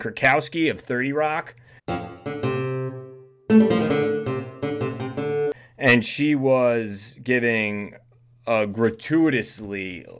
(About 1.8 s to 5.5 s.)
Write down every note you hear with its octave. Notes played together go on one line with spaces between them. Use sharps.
F2 F3
D3
C3
A3
G3
F3
D#3
D3
C3
D3
C3
C3
D3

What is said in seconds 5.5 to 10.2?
and she was giving a gratuitously